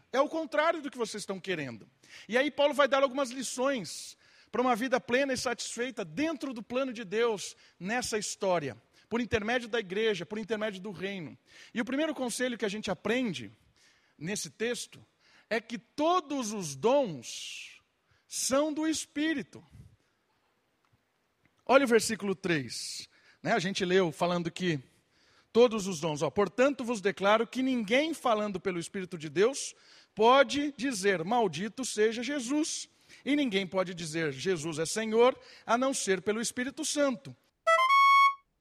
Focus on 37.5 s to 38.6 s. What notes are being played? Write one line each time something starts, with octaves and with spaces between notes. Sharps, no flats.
E5
C6
C#6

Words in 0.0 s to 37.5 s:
É o contrário do que vocês estão querendo. E aí Paulo vai dar algumas lições para uma vida plena e satisfeita dentro do plano de Deus nessa história, por intermédio da igreja, por intermédio do reino. E o primeiro conselho que a gente aprende nesse texto é que todos os dons são do Espírito. Olha o versículo 3. Né? A gente leu falando que todos os dons. Ó, Portanto, vos declaro que ninguém falando pelo Espírito de Deus pode dizer: Maldito seja Jesus. E ninguém pode dizer: Jesus é Senhor, a não ser pelo Espírito Santo.